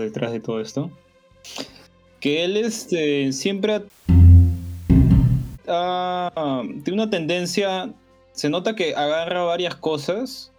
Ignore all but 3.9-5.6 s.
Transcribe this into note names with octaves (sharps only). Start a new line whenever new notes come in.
F2
C3
B2
B2